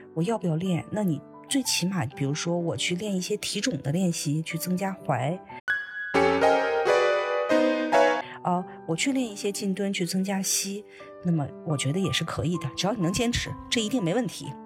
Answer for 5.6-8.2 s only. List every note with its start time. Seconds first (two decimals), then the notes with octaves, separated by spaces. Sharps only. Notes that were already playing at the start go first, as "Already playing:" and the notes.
5.68 F#6 G#6
6.14 F2 C#4 G4 A4 G#5 C#7
6.41 A#4 C5 D#5 G5 G#5
6.85 F#4 G#4 B4 D5
7.49 B3 D#4 C5 D#5
7.92 B4 C#5 E5 F5 G#5 A#5